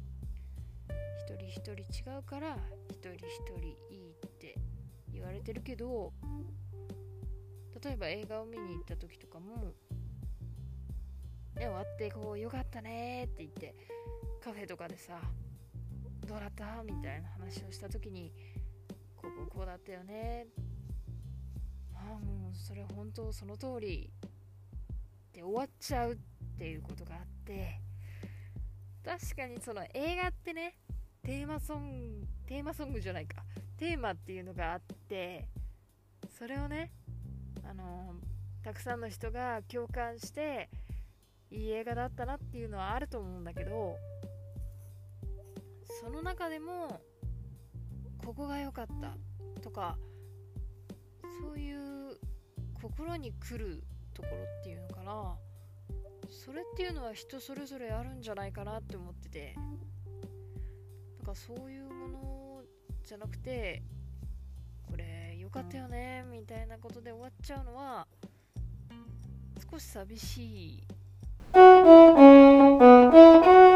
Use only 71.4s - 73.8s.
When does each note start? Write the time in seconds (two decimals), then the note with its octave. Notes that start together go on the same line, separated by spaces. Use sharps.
71.55 F#4
71.86 E4
72.18 C#4
72.80 B3
73.13 E4
73.44 F#4